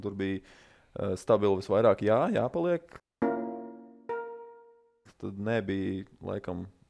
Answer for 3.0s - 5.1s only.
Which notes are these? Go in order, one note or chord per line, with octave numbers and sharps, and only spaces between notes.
A#3 C#4 E4 F4 A#4
A#4